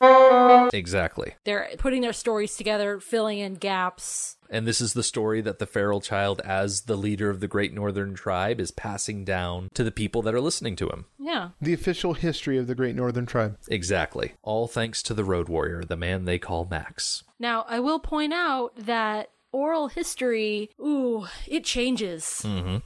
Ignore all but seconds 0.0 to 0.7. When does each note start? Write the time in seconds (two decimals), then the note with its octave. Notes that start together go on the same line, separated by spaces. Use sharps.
0.02 C4
0.29 B3
0.49 B3